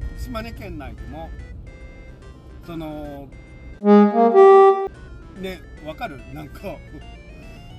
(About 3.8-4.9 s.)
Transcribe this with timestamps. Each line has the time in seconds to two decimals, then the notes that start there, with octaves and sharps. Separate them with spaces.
3.83 G#3
4.13 A#3
4.34 G4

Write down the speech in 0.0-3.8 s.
島根県内でも。その